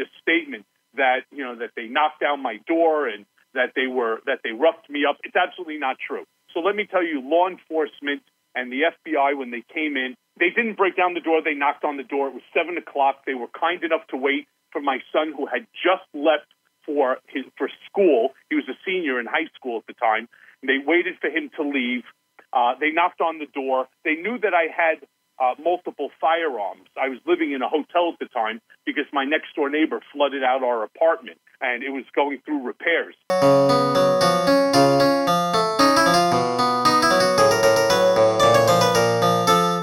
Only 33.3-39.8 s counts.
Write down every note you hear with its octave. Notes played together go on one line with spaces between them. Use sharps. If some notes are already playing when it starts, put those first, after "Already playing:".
Already playing: F#3 F#4
C#3
B3
F#3
F3 F#4
C#4
C#3 F4
C#4
F3
A3
C#4 D#4
E4
F3
F4
B2
B3
B3 D#4
E4
F#3
F#4
A2 G#4
A#4
A2 A#4
A#4
F#3 B4
A2
A#2 D5
C#5
F3 C5
B4
A#2 A#4
F3
F3 A4